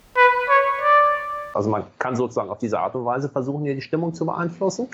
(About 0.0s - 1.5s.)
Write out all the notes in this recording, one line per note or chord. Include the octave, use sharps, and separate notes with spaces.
B4
C#5
D5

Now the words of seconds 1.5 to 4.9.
Also man kann sozusagen auf diese Art und Weise versuchen, hier die Stimmung zu beeinflussen.